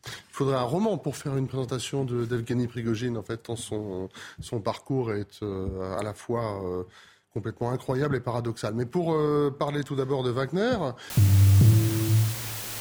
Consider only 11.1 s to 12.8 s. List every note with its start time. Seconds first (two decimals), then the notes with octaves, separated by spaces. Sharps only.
11.17 G2
11.61 A2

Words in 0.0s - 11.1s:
Il faudrait un roman pour faire une présentation d'Evgeny Prigogine, en fait, tant son, parcours est euh, à la fois... Euh, complètement incroyable et paradoxal. Mais pour euh, parler tout d'abord de Wagner,